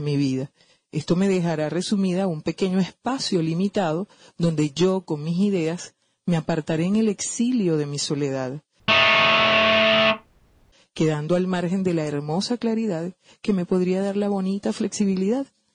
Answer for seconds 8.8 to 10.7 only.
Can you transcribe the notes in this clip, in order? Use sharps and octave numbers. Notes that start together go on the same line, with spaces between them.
A3 D#4